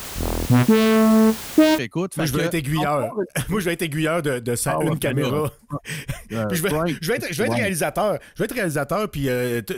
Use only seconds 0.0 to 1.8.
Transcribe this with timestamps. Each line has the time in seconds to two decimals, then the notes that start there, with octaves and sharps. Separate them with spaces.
0.16 E1
0.50 B2
0.68 A3
1.58 D#4